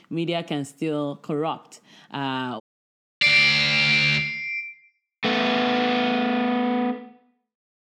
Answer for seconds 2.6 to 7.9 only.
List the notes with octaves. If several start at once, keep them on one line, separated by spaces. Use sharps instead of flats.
D2 D5 C7 D7
A3 B3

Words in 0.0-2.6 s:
Media can still corrupt. Uh